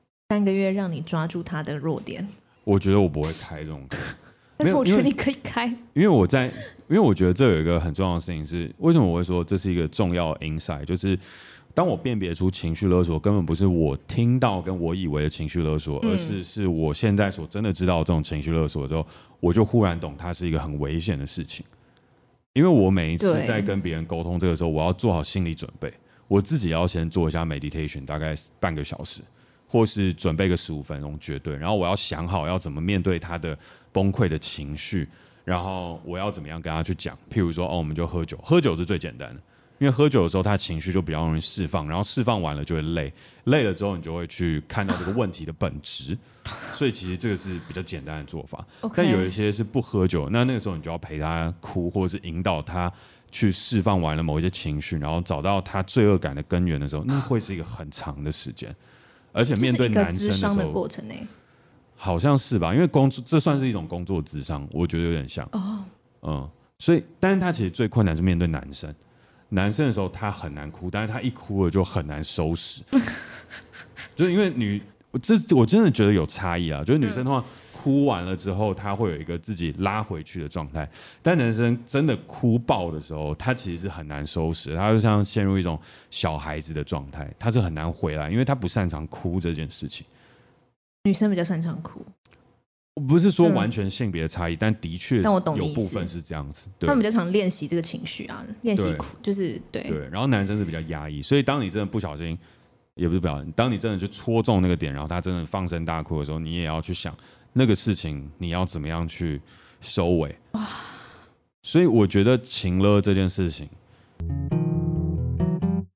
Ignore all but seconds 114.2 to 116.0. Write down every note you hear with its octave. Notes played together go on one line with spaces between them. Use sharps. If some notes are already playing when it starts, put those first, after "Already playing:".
Already playing: E2
C#3
B2 D#3 F3
E2
E2
B2
C#3 E3 F#3
F#2 F3 G3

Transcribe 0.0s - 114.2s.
三个月让你抓住他的弱点，我觉得我不会开这种课，但是我觉得你可以开，因为我在，因为我觉得这有一个很重要的事情是，为什么我会说这是一个重要 insight，就是 当我辨别出情绪勒索根本不是我听到跟我以为的情绪勒索，而是是我现在所真的知道这种情绪勒索的时候，我就忽然懂它是一个很危险的事情，因为我每一次在跟别人沟通这个时候，我要做好心理准备，我自己要先做一下 meditation，大概半个小时。或是准备个十五分钟，绝对。然后我要想好要怎么面对他的崩溃的情绪，然后我要怎么样跟他去讲。譬如说，哦，我们就喝酒，喝酒是最简单的，因为喝酒的时候他情绪就比较容易释放，然后释放完了就会累，累了之后你就会去看到这个问题的本质。所以其实这个是比较简单的做法。但有一些是不喝酒，那那个时候你就要陪他哭，或者是引导他去释放完了某一些情绪，然后找到他罪恶感的根源的时候，那会是一个很长的时间。而且面对男生的时候，的过程好像是吧？因为工作这算是一种工作智商，我觉得有点像。哦，嗯，所以，但是他其实最困难是面对男生。男生的时候他很难哭，但是他一哭了就很难收拾。就是因为女，这我真的觉得有差异啊。就是女生的话哭完了之后，他会有一个自己拉回去的状态。但男生真的哭爆的时候，他其实是很难收拾，他就像陷入一种小孩子的状态，他是很难回来，因为他不擅长哭这件事情。女生比较擅长哭。不是说完全性别的差异，嗯，但的确，但我懂有部分是这样子。他们比较常练习这个情绪啊，练习哭，就是对。对，然后男生是比较压抑，所以当你真的不小心，也不是不小心，当你真的去戳中那个点，然后他真的放声大哭的时候，你也要去想那个事情，你要怎么样去收尾。哇！所以我觉得情勒这件事情，